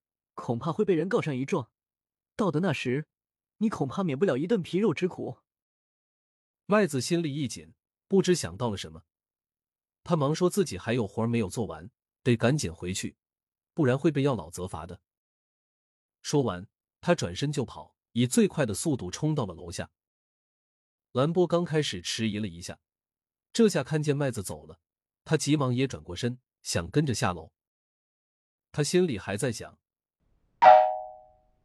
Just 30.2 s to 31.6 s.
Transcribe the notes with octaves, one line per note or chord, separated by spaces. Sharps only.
D#5 F#5 G#5 A#5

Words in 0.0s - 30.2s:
恐怕会被人告上一状。到的那时，你恐怕免不了一顿皮肉之苦。”麦子心里一紧，不知想到了什么，他忙说自己还有活没有做完，得赶紧回去，不然会被药老责罚的。说完，他转身就跑，以最快的速度冲到了楼下。兰波刚开始迟疑了一下，这下看见麦子走了，他急忙也转过身，想跟着下楼。他心里还在想，